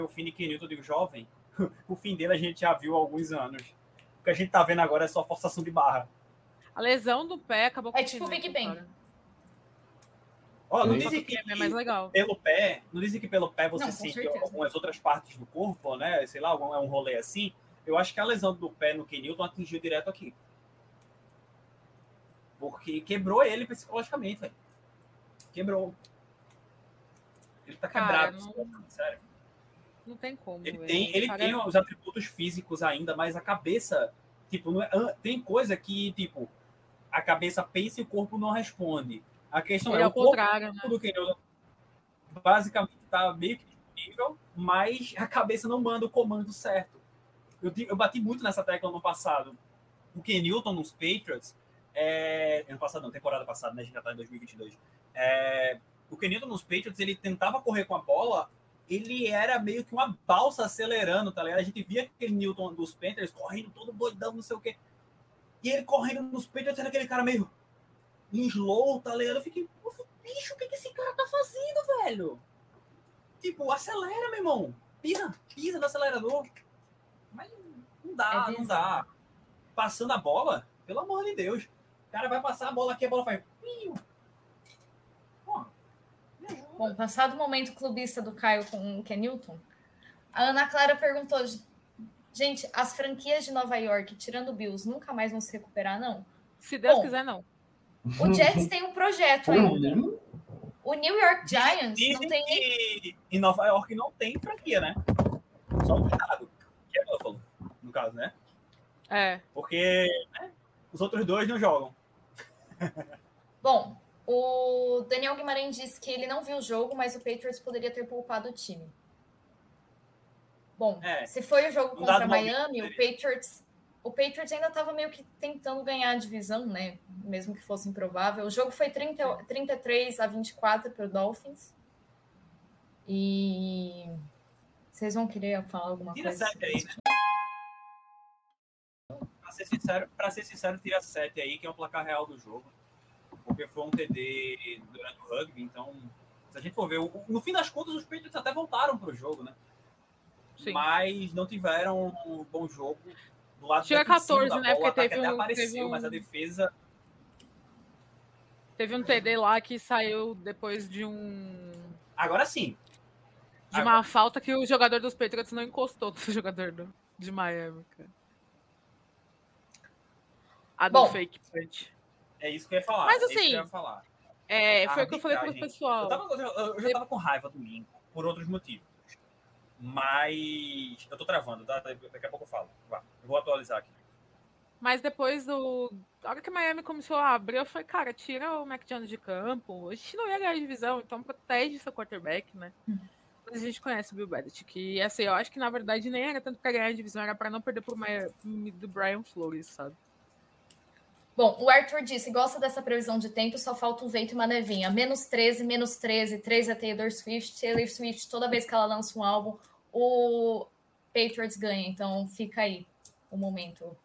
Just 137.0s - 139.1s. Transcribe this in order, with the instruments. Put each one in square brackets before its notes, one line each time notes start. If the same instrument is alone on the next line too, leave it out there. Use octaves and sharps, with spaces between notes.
[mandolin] G#5 C6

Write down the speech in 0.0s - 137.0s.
o fim de Kenilton de jovem. o fim dele a gente já viu há alguns anos. O que a gente tá vendo agora é só forçação de barra. A lesão do pé acabou É com tipo o Big Kenny, Bang. cara. Ó, não dizem que é mais legal. pelo pé, não dizem que pelo pé você Não, com sente certeza. algumas outras partes do corpo, né? Sei lá, algum, é um rolê assim. Eu acho que a lesão do pé no Kenilton atingiu direto aqui. Porque quebrou ele psicologicamente, velho. Quebrou. Ele tá Cara, quebrado, não- sério. Não tem como. Ele tem, ele tem os atributos físicos ainda, mas a cabeça, tipo, não é- tem coisa que, tipo, a cabeça pensa e o corpo não responde. A questão Ele é é o o corpo contrário, né? do Kenilton basicamente tá meio que disponível, mas a cabeça não manda o comando certo. Eu, eu bati muito nessa tecla no passado. O Kenilton nos Patriots, é, ano passado não, temporada passada, né? A gente já tá em 2022. É, o Kenilton nos Patriots, ele tentava correr com a bola, ele era meio que uma balsa acelerando, tá ligado? A gente via aquele Newton dos Panthers correndo todo doidão, não sei o quê. E ele correndo nos Patriots era aquele cara meio em slow, tá ligado? Eu fiquei, "Pô, bicho, o que, que esse cara tá fazendo, velho? Tipo, acelera, meu irmão. Pisa, pisa no acelerador. Mas não dá, É não dá. Passando a bola, pelo amor de Deus. O cara vai passar a bola aqui, a bola faz. Pô. Bom, passado o momento clubista do Caio com o Ken Newton, a Ana Clara perguntou: gente, as franquias de Nova York, tirando o Bills, nunca mais vão se recuperar, não? Se Deus Bom, quiser, não. O Jets tem um projeto ainda. O New York Giants não Dizem tem nem. que em Nova York não tem franquia, né? Só o Chicago, que é Buffalo, no caso, né? É. Porque né, os outros dois não jogam. Bom, o Daniel Guimarães disse que ele não viu o jogo, mas o Patriots poderia ter poupado o time. Bom, É. se foi o jogo contra Miami, o momento Patriots, o Patriots ainda estava meio que tentando ganhar a divisão, né? Mesmo que fosse improvável. O jogo foi 30, 33 a 24 para o Dolphins. E vocês vão querer falar alguma Tira coisa? sete sobre aí, esse